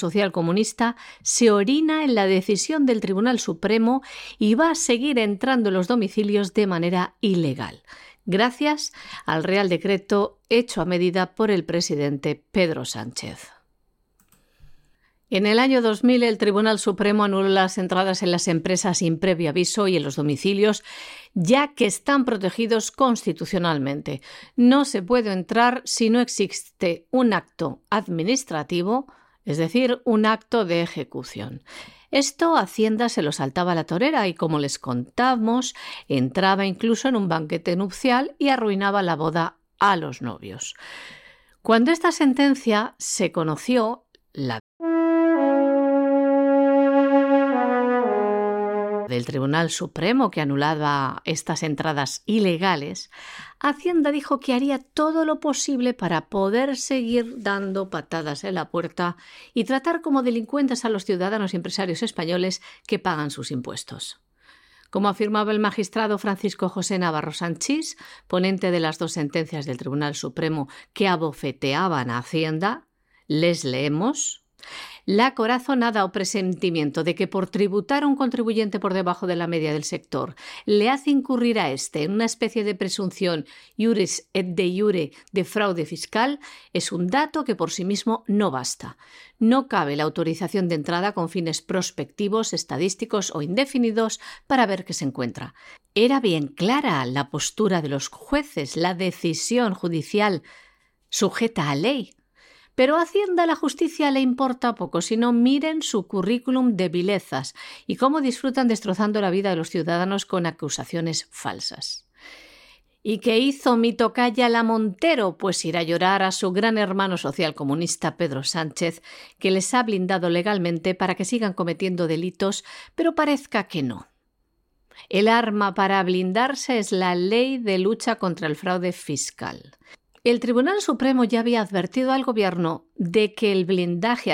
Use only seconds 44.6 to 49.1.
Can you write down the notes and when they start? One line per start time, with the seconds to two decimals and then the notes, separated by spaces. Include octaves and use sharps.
44.82 E4
45.36 C#4
47.52 B3
48.06 G#3